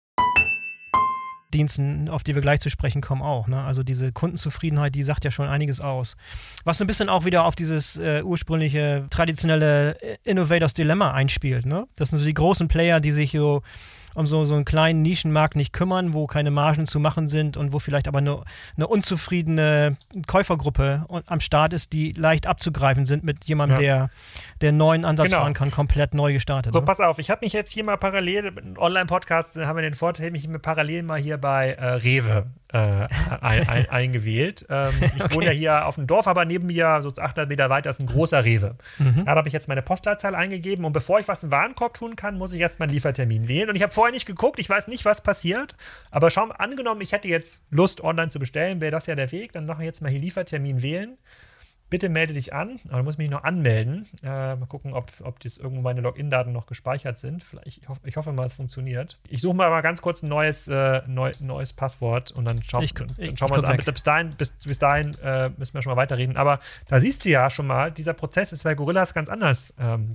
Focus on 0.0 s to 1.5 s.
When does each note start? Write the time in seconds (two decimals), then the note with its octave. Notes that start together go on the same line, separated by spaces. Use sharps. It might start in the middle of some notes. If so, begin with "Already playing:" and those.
0.18 B5
0.36 E7
0.94 C6